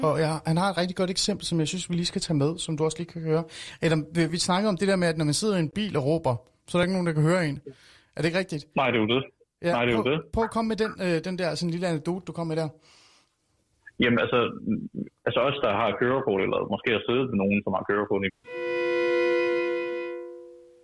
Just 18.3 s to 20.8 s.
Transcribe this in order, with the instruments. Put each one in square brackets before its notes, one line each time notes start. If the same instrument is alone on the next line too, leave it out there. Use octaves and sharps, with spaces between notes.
[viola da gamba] F4 B4